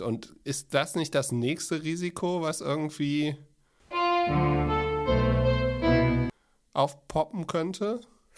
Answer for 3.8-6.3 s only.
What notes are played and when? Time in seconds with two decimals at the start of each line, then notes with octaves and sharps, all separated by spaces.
3.92 F4
4.30 D2 D3 F3
4.67 A4
5.06 B1 B2 A3 C5
5.44 C5
5.82 C2 B2 B3 E4